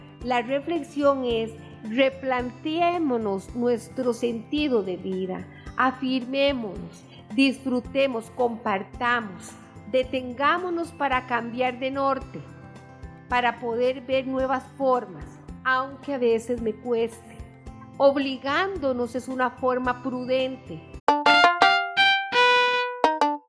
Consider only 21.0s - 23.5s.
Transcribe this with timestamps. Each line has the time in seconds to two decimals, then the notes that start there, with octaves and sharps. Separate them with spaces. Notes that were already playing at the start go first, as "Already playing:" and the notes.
21.08 D4
21.26 D4 F5
21.44 F4
21.61 G4 F5
21.97 G5
22.33 B4
23.04 D#4
23.21 D4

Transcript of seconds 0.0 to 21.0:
la reflexión es replanteémonos nuestro sentido de vida, afirmémonos, disfrutemos, compartamos, detengámonos para cambiar de norte, para poder ver nuevas formas, aunque a veces me cueste. Obligándonos es una forma prudente